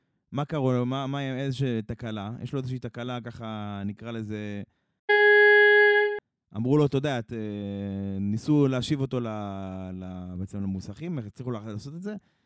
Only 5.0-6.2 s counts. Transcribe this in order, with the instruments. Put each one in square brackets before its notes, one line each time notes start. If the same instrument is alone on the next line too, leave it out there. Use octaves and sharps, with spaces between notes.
[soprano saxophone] G#4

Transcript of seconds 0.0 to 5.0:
מה קראו לו, מה, מה איזושהי תקלה, יש לו איזושהי תקלה, ככה נקרא לזה,